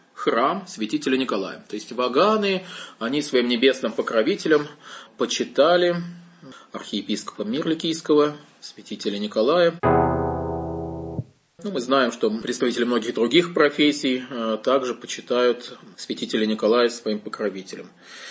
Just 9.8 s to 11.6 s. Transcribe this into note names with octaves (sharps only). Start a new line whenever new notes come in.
E2 C3 B3 G#4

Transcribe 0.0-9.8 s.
храм святителя Николая. То есть Ваганы, они своим небесным покровителям почитали архиепископа Мирликийского, святителя Николая.